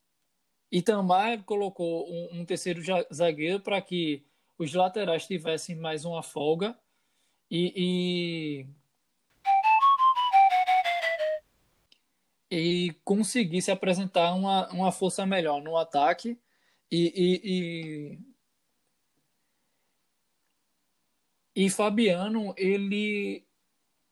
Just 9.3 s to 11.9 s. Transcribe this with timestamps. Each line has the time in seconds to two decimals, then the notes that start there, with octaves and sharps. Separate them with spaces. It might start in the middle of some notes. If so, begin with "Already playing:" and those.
9.46 G5
9.63 A5
9.80 C#6
9.98 C6
10.15 B5
10.32 G5
10.50 F#5
10.67 F#5
10.84 F5
11.02 E5
11.18 D#5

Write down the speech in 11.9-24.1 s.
e conseguisse apresentar uma, uma força melhor no ataque e, e, e, e Fabiano ele